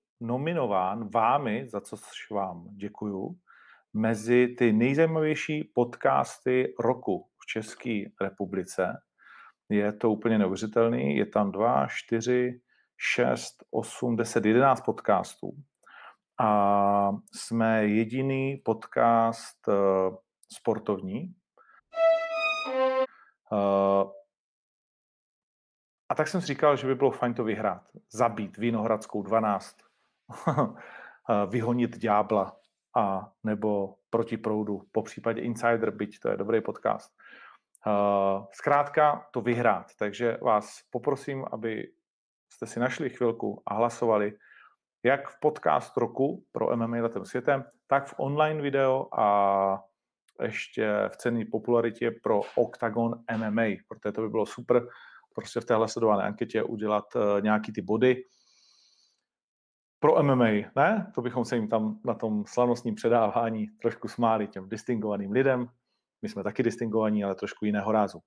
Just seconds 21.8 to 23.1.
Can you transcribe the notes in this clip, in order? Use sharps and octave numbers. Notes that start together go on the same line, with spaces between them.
E5
D#6
C4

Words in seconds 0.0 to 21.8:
nominován vámi, za co vám děkuju, mezi ty nejzajímavější podcasty roku v České republice. Je to úplně neuvěřitelný. Je tam 2, 4, 6, 8, 10, 11 podcastů. A jsme jediný podcast eh, sportovní.